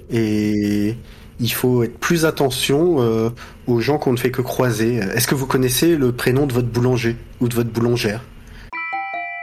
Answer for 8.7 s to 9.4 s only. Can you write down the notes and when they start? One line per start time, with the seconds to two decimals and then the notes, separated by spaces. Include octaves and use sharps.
8.73 B5 E6 B6 D7
8.93 G5
9.14 F5